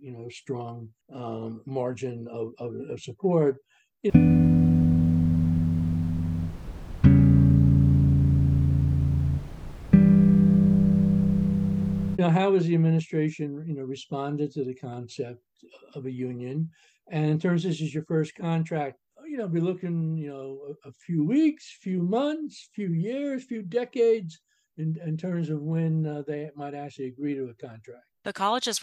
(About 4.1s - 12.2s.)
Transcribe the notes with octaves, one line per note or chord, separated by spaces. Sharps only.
F#2 E3 B3 D4
E2 C#3 G3 C#4
G2 E3 G3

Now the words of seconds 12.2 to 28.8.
know, how has the administration, you know, responded to the concept of a union? And in terms of this is your first contract, you know, be looking, you know, a, a few weeks, few months, few years, few decades in, in terms of when uh, they might actually agree to a contract. The college's